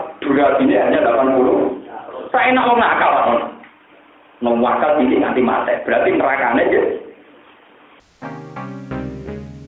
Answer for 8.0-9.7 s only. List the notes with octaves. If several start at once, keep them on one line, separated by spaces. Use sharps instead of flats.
C3 D#3 A#3 C#4 G4
C3 G3 C#4 G4
C#2 C3 D#3 G3 C4
D#2 C#3 G#3